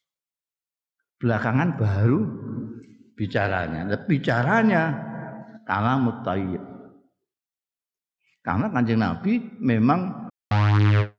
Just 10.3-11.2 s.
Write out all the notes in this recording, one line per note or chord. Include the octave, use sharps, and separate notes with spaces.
G#2